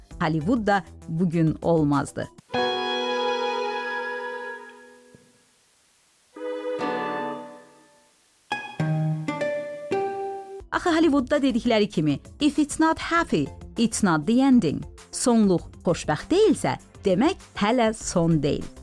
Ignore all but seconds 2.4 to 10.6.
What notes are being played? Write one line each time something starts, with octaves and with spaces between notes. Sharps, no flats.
B3 F#4 G#4 A#4 B4 G#5
D#4 G#4 B4
D3 F#3 B3 D4 D5 A5
G#5
D#3
D4
D5
G4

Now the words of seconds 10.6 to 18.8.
Axı Hollywoodda dedikləri kimi, if it's not happy, it's not the ending. Sonluq xoşbəxt deyilsə, demək hələ son deyil.